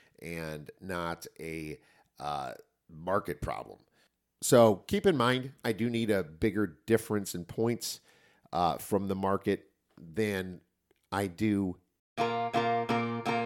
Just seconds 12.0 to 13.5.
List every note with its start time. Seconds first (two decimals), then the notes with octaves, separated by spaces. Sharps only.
12.17 A#2 A#3 F4 A#4
12.53 A#2 A#3 F4 A#4
12.89 A#2 A#3 F4 A#4
13.26 A#2 A#3 F4 A#4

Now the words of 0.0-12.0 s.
and not a uh, market problem. So keep in mind, I do need a bigger difference in points uh, from the market than I do